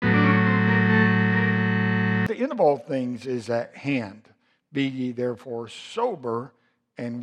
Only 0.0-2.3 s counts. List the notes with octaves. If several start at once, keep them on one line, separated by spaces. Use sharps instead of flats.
A2 F#3 B3
D4
C#4
C4
A#3
A3
A#3